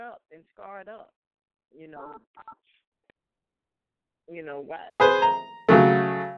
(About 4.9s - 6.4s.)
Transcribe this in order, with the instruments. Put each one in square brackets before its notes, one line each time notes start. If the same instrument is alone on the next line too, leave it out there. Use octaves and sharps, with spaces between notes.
[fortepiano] G#4 B4 C5
A#5
C#3 F#3 A3